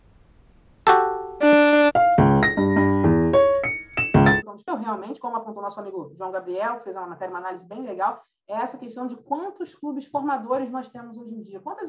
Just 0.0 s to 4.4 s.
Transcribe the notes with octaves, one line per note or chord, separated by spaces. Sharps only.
F#4 G4 A4
D4
F5
C#2
A#6
G2
G2
E2
C#5
C#7
E7
C#2
A6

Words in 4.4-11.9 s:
Então, eu realmente, como apontou nosso amigo João Gabriel, que fez uma matéria, uma análise bem legal, é essa questão de quantos clubes formadores nós temos hoje em dia, quantas